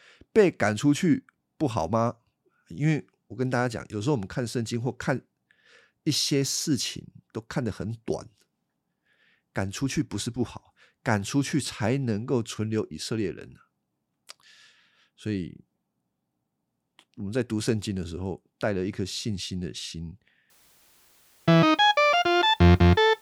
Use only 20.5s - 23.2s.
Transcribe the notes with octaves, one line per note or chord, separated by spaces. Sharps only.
E3
D#4
G#5
D5
F5
F4
A5
F2
F2
A4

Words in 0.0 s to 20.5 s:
被赶出去不好吗？因为我跟大家讲，有时候我们看圣经或看一些事情都看得很短。赶出去不是不好，赶出去才能够存留以色列人。所以我们在读圣经的时候，带了一颗信心的心。